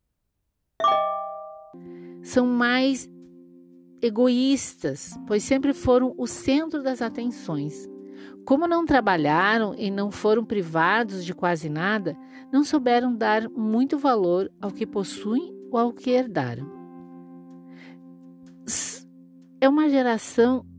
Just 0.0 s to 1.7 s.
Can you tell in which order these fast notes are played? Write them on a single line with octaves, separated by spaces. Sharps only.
E5 D6 G5 D#5